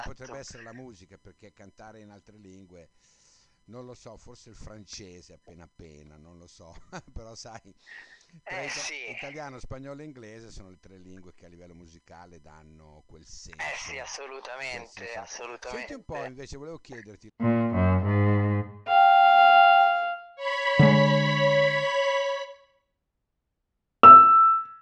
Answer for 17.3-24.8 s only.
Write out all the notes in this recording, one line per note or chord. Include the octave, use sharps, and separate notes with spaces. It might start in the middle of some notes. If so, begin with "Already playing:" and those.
A#2
F#2
G#2
F5 G5
C#5 B5 B6
D3 G#3
E6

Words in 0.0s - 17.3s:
che potrebbe essere la musica, perché cantare in altre lingue non lo so, forse il francese appena appena, non lo so, però sai, eh, ita- sì. italiano, spagnolo e inglese sono le tre lingue che a livello musicale danno quel senso. Eh sì, assolutamente, senso. assolutamente. Senti un po', invece volevo chiederti